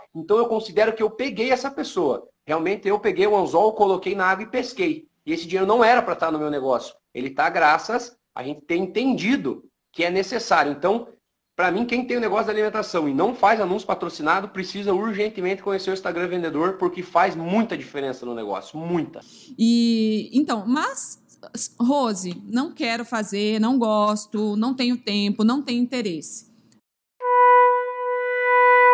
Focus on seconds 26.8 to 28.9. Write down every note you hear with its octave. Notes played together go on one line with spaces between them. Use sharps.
B4
B4